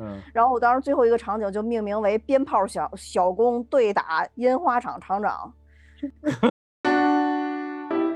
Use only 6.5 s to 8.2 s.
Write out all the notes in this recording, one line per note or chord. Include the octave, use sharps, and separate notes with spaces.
D4 F#4
E4 G4